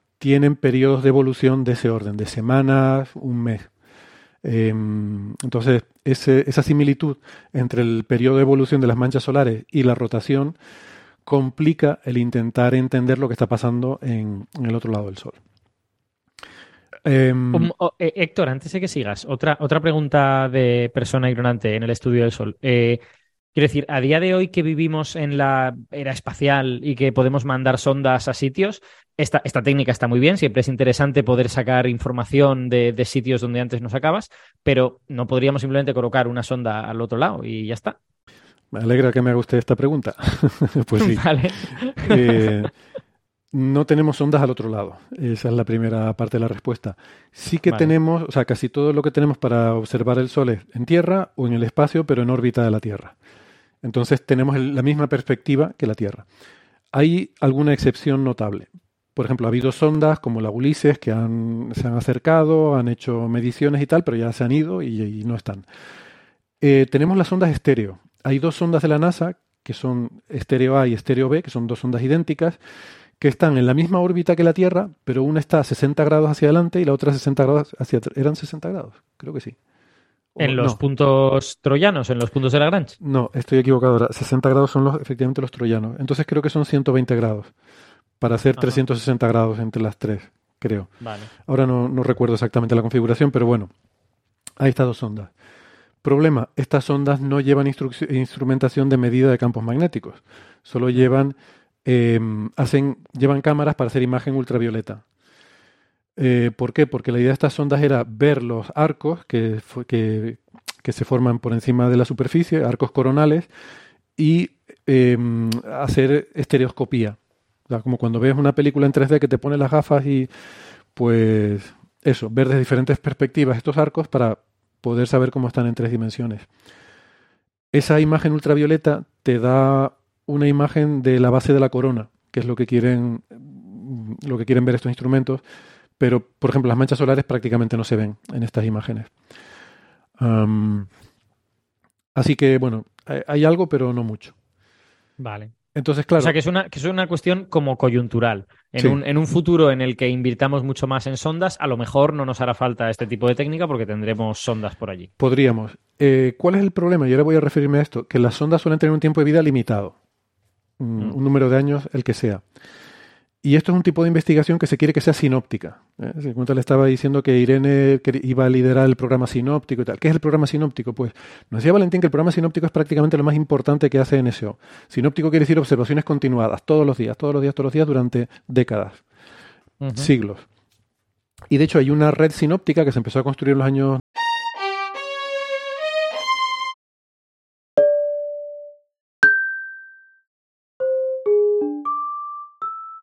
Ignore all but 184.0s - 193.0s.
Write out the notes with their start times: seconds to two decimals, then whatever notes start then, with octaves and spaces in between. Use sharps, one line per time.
184.17 A#5
184.57 G4
184.96 C#5
185.81 D#5
186.15 C6
187.77 D5
189.23 G6
190.80 C5
191.26 G#4
191.61 D4
191.85 D6
192.62 E6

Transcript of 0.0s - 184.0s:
tienen periodos de evolución de ese orden, de semanas, un mes. Em, entonces, esa similitud entre el periodo de evolución de las manchas solares y la rotación complica el intentar entender lo que está pasando en, el otro lado del Sol. Em, eh, Héctor, antes de que sigas, otra, otra pregunta de persona ignorante en el estudio del Sol. Quiero decir, a día de hoy que vivimos en la era espacial y que podemos mandar sondas a sitios, esta, esta técnica está muy bien, siempre es interesante poder sacar información de, sitios donde antes no sacabas, pero no podríamos simplemente colocar una sonda al otro lado y ya está. Me alegra que me haga usted esta pregunta. pues sí. Vale. Eh, no tenemos sondas al otro lado. Esa es la primera parte de la respuesta. Sí que tenemos, o sea, casi todo lo que tenemos para observar el Sol es en Tierra o en el espacio, pero en órbita de la Tierra. Entonces tenemos la misma perspectiva que la Tierra. Hay alguna excepción notable. Por ejemplo, ha habido sondas como la Ulises que se han acercado, han hecho mediciones y tal, pero ya se han ido y, no están. Eh, tenemos las sondas estéreo. Hay dos sondas de la NASA que son estéreo A y estéreo B, que son dos sondas idénticas, que están en la misma órbita que la Tierra, pero una está a 60 grados hacia adelante y la otra a 60 grados hacia atrás. ¿Eran 60 grados? Creo que sí. ¿En los puntos troyanos? ¿En los puntos de Lagrange? No, estoy equivocado ahora. 60 grados son los, efectivamente los troyanos. Entonces creo que son 120 grados. Para hacer 360 grados entre las tres, creo. Vale. Ahora no, recuerdo exactamente la configuración, pero bueno. Ahí está dos ondas. Problema, estas ondas no llevan instrumentación de medida de campos magnéticos. Solo llevan, em, hacen, llevan cámaras para hacer imagen ultravioleta. Eh, ¿Por qué? Porque la idea de estas sondas era ver los arcos que, se forman por encima de la superficie, arcos coronales, y em, hacer estereoscopía. como cuando ves una película en 3D que te pone las gafas y pues eso, ver desde diferentes perspectivas estos arcos para poder saber cómo están en tres dimensiones. Esa imagen ultravioleta te da una imagen de la base de la corona, que es lo que quieren, lo que quieren ver estos instrumentos pero por ejemplo las manchas solares prácticamente no se ven en estas imágenes. así que bueno, hay algo, pero no mucho. Vale. Entonces, claro. O sea, que es una, que es una cuestión como coyuntural. En, un, en un futuro en el que invirtamos mucho más en sondas, a lo mejor no nos hará falta este tipo de técnica porque tendremos sondas por allí. Podríamos. Eh, ¿Cuál es el problema? Y ahora voy a referirme a esto, que las sondas suelen tener un tiempo de vida limitado. Un, mm. un número de años, el que sea. Y esto es un tipo de investigación que se quiere que sea sinóptica. ¿eh? le estaba diciendo que Irene iba a liderar el programa sinóptico y tal. ¿Qué es el programa sinóptico? Pues nos decía Valentín que el programa sinóptico es prácticamente lo más importante que hace NSO. Sinóptico quiere decir observaciones continuadas, todos los días, todos los días, todos los días, durante décadas, siglos. Y de hecho hay una red sinóptica que se empezó a construir en los años